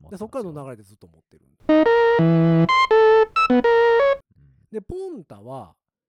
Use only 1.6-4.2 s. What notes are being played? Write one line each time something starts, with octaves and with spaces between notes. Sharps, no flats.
D#4
A#4
E3
C6
A4
E6
B3
A#4
C#5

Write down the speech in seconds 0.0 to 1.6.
でそこからの流れでずっと持ってる